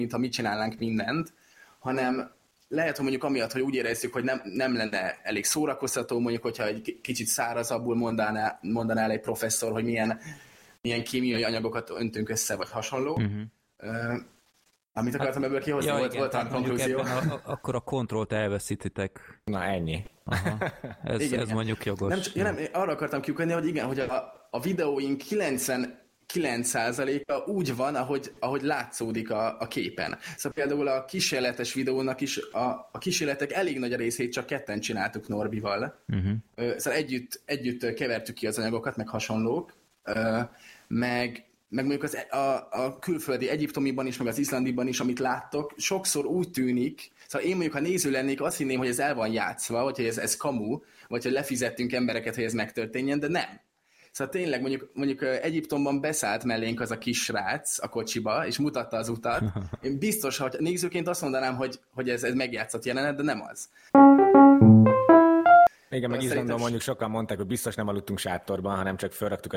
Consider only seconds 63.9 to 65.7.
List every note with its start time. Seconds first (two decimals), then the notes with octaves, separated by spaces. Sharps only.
63.95 C#4
64.19 G4
64.34 C#4
64.61 A2
64.86 C5
65.09 E4
65.46 F5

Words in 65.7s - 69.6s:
Igen, meg Izlandon mondjuk sokan mondták, hogy biztos nem aludtunk sátorban, hanem csak felraktuk a